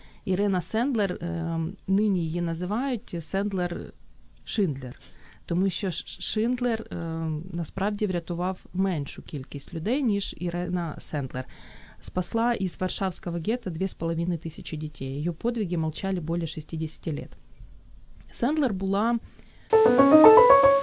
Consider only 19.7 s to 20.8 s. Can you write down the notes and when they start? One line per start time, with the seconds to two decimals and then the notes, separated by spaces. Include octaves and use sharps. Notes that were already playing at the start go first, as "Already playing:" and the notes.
19.73 A4
19.86 B3 B4
19.98 C#4 C#5
20.11 D#4 D#5
20.24 A4 A5
20.37 B4 B5
20.50 C#5 C#6
20.63 C#5 C#6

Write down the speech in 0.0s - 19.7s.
Ірина Сендлер, е, нині її називають Сендлер Шиндлер. Тому що Шиндлер насправді врятував меншу кількість людей, ніж Ірина Сендлер. Спасла из Варшавского гетто две с половиной тысячи детей. Ее подвиги молчали более 60 лет. Сендлер була